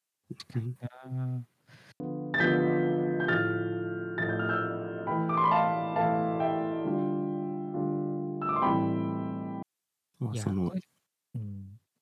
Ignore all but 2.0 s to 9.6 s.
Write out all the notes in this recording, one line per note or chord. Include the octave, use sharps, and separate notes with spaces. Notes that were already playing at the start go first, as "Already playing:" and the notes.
Already playing: D3 F3 B3 F4
A6
D3 F3 B3 F4 G6 B6
G6
A2 F3 A3 F6 A6
A2 F3 A3 A6
G6
F6
E6 G6
E3 A3 E4 G5 B5
D6
C6
B5
F5 A5
E3 A3 E4 F5 A5
E5 G5
D3 G3 D4 F4
D3 G3 D4 F4
E6
D6
C6
A2 E3 G3 C4 G5 B5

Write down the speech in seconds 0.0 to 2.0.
うんあ